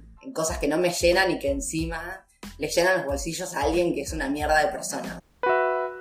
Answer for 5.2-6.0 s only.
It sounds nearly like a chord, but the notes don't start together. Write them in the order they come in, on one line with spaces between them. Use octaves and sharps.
B4 F#4 E5